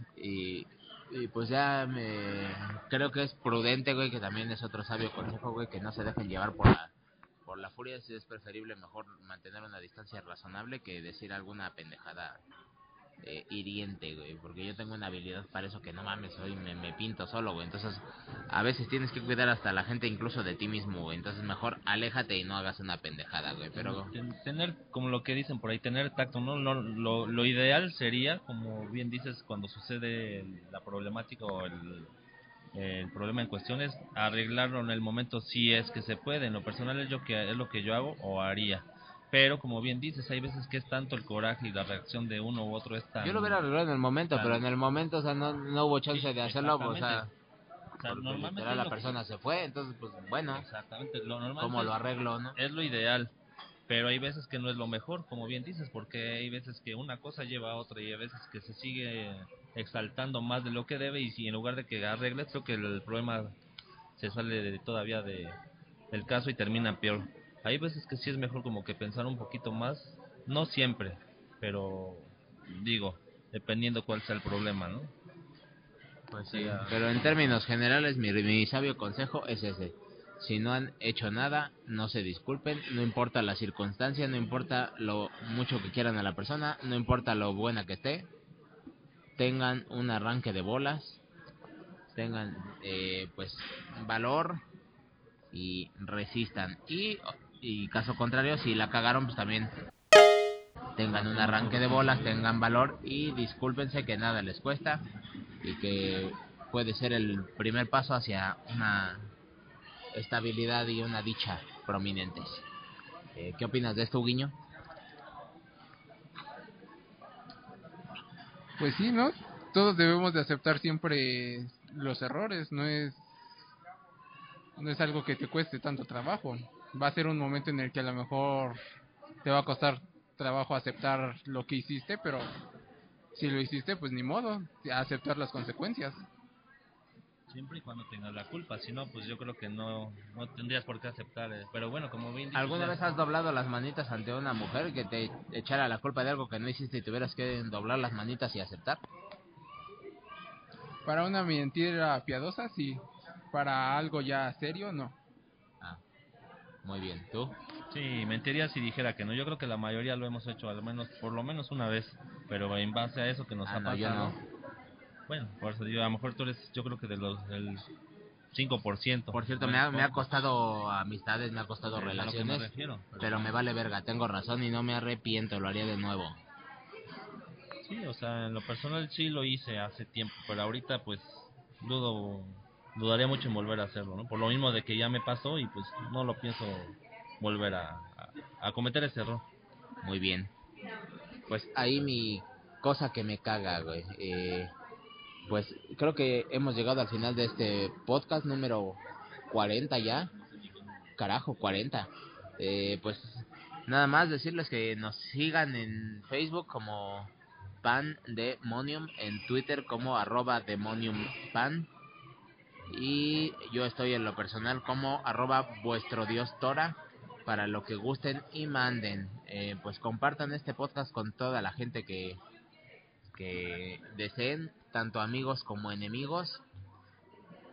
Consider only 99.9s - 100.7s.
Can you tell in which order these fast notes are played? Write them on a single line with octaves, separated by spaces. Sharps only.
D#5 G#4 F5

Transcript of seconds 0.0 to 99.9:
y, y pues ya me creo que es prudente, güey, que también es otro sabio consejo, güey, que no se dejen llevar por la por la furia, es preferible mejor mantener una distancia razonable que decir alguna pendejada eh, hiriente, güey, porque yo tengo una habilidad para eso que no mames, hoy me, me pinto solo, güey, entonces a veces tienes que cuidar hasta la gente incluso de ti mismo, güey, entonces mejor aléjate y no hagas una pendejada, güey, pero ten- tener, como lo que dicen por ahí, tener tacto, ¿no? Lo, lo, lo ideal sería, como bien dices, cuando sucede la problemática o el, el problema en cuestión es arreglarlo en el momento si es que se puede. En lo personal es, yo que, es lo que yo hago o haría. Pero como bien dices, hay veces que es tanto el coraje y la reacción de uno u otro es tan... yo lo hubiera arreglado en el momento, pero en el momento, o sea, no, no hubo chance Sí, de hacerlo, pues, o sea. O normalmente literal la que- persona se fue, entonces, pues, bueno, Exactamente, lo normal ¿cómo es- lo arreglo, no? es lo ideal, pero hay veces que no es lo mejor, como bien dices, porque hay veces que una cosa lleva a otra y hay veces que se sigue exaltando más de lo que debe y si en lugar de que arregles, creo que el problema se sale de- todavía de, del caso y termina peor. Hay veces que sí es mejor como que pensar un poquito más, no siempre, pero digo, dependiendo cuál sea el problema, ¿no? Pues sí. Pero en términos generales, mi, mi sabio consejo es ese. Si no han hecho nada, no se disculpen, no importa la circunstancia, no importa lo mucho que quieran a la persona, no importa lo buena que esté, tengan un arranque de bolas, tengan eh, pues valor y resistan. Y, y caso contrario, si la cagaron, pues también